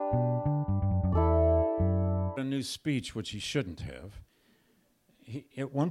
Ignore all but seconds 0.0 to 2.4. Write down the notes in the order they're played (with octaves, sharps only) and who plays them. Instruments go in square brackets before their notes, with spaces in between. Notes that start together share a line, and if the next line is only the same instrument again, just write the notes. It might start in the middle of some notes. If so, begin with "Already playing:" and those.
Already playing: [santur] D4 G4 B4
[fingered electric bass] B2
D3
G2
G2
F#2
F#2
[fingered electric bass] E2 [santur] E4 A4 D5
[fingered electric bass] F#2